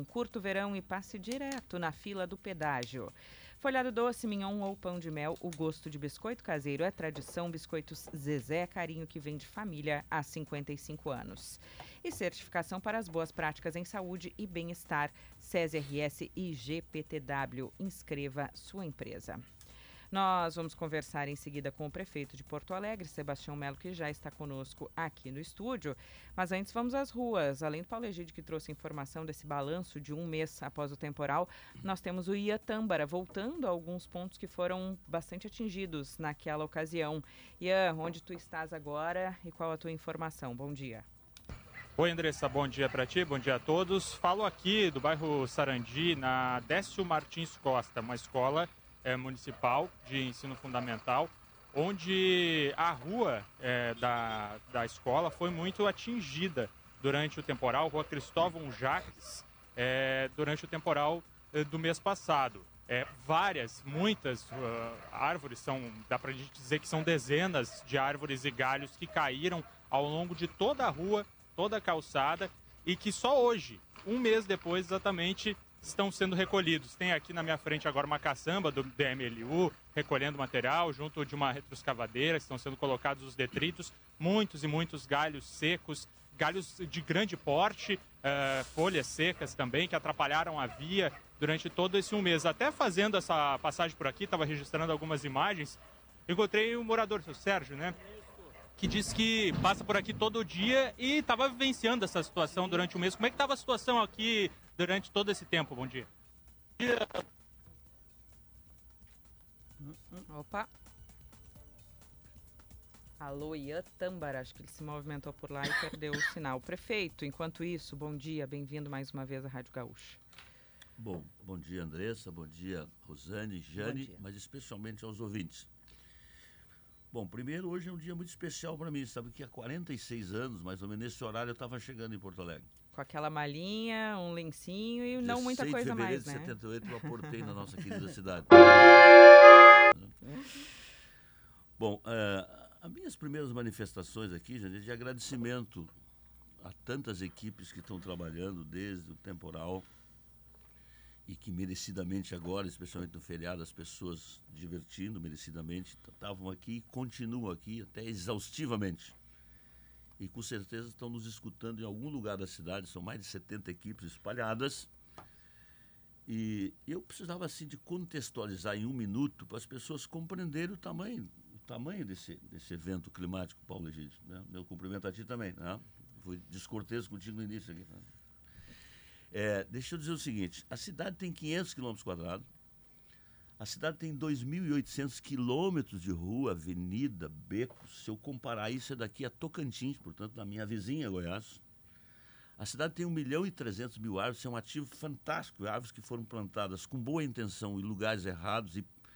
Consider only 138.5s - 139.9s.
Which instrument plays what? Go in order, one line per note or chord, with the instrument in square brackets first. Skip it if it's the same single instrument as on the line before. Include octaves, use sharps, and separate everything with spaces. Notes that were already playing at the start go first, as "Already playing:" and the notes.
[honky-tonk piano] F4 [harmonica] C5 G#5 [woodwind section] D5
[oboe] G#4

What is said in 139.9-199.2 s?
Né? Bom, uh, as minhas primeiras manifestações aqui, gente, é de agradecimento a tantas equipes que estão trabalhando desde o temporal e que merecidamente agora, especialmente no feriado, as pessoas divertindo merecidamente estavam aqui e continuam aqui até exaustivamente. E com certeza estão nos escutando em algum lugar da cidade, são mais de 70 equipes espalhadas. E eu precisava assim de contextualizar em um minuto para as pessoas compreenderem o tamanho, o tamanho desse, desse evento climático, Paulo Egídio. Né? Meu cumprimento a ti também. Né? Fui descortês contigo no início aqui. Né? É, deixa eu dizer o seguinte: a cidade tem 500 quilômetros quadrados, a cidade tem 2.800 quilômetros de rua, avenida, becos. Se eu comparar isso, é daqui a Tocantins, portanto, na minha vizinha Goiás. A cidade tem 1 milhão e 300 mil árvores, é um ativo fantástico. Árvores que foram plantadas com boa intenção em lugares errados e,